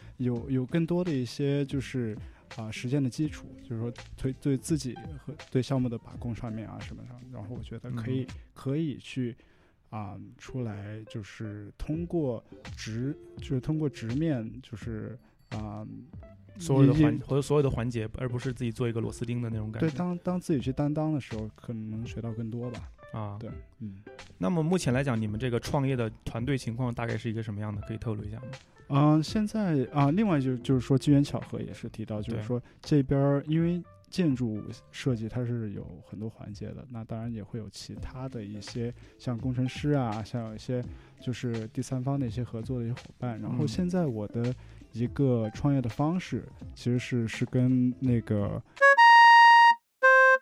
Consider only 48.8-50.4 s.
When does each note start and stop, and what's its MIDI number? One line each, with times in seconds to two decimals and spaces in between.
48.81 48.93 73
48.98 49.70 82
50.03 50.35 72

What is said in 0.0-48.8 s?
有有更多的一些就是啊实践的基础，就是说对对自己和对项目的把控上面啊什么上，然后我觉得可以、可以去。啊，出来就是通过直，就是通过直面，就是啊，所有的环或者所有的环节，而不是自己做一个螺丝钉的那种感觉对，当当自己去担当的时候，可能能学到更多吧。啊，对，嗯，那么目前来讲，你们这个创业的团队情况大概是一个什么样的？可以透露一下吗？啊、现在啊、另外就就是说机缘巧合也是提到，就是说这边儿因为建筑设计它是有很多环节的，那当然也会有其他的一些像工程师啊，像有一些就是第三方的一些合作的一些伙伴。然后嗯现在我的一个创业的方式其实是是跟那个